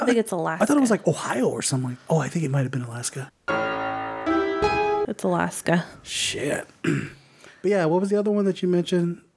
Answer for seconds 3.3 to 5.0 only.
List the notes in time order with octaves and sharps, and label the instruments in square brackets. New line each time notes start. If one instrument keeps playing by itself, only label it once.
[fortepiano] A1 C#5 F6
E4 G4
[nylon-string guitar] G#4 G#5